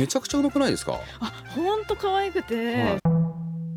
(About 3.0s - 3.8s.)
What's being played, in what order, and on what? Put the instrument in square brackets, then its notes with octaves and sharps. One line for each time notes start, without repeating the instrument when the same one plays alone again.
[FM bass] E3